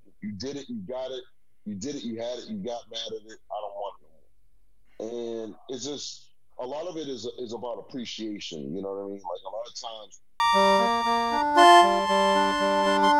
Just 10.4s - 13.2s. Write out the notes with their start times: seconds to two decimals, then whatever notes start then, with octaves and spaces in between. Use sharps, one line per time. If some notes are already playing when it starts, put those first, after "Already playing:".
Already playing: A#5 D6
10.54 G3
10.79 A#3
11.05 A#3
11.31 D4
11.56 F4 A5 C6
11.83 G3
12.09 G3
12.35 D4
12.60 G3
12.86 D4
13.03 C6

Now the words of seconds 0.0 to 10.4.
You did it, you got it. You did it, you had it. You got mad at it. I don't want it. And it's just a lot of it is is about appreciation. You know what I mean? Like a lot of times,